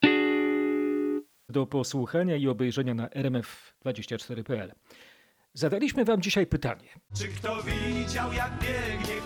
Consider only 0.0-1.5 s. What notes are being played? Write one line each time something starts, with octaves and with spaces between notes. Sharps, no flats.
D4 F#4 G#4